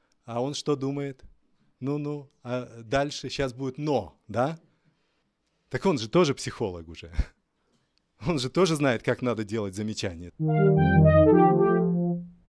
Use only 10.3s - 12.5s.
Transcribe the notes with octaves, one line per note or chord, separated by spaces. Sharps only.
D#3
F5
G3
F2 G5
D#3
D#5
D#3
A4
F3 G4
A3
G4
F3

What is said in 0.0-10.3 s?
А он что думает? Ну-ну, а дальше сейчас будет но, да? Так он же тоже психолог уже. Он же тоже знает, как надо делать замечания.